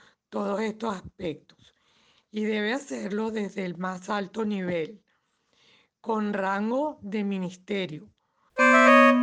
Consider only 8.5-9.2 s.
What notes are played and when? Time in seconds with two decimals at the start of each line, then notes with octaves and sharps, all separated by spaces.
8.58 B3 C5 D5
8.73 E5
8.86 B3 C#5 D#5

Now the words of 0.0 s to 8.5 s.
todos estos aspectos y debe hacerlo desde el más alto nivel, con rango de ministerio,